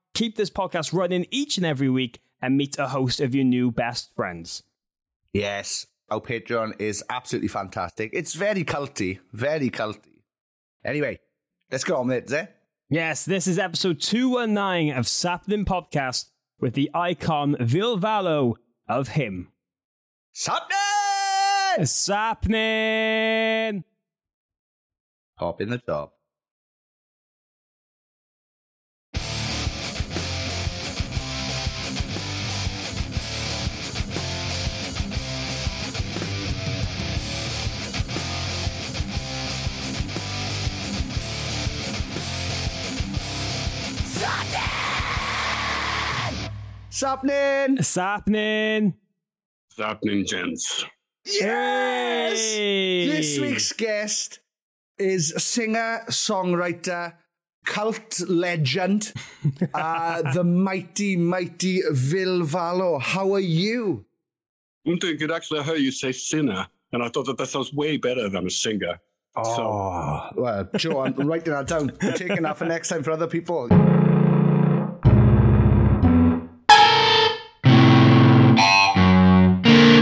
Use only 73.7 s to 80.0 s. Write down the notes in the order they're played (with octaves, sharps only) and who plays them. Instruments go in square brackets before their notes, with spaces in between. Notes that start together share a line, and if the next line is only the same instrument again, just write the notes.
[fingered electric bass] D3 E3 F3 G#3
G1 C2 A#2 G#3
F2 B3
[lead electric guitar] A4 A#4 [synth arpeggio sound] G#5
[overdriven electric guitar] A2 C3
G5 A5
F#2
D3 A#3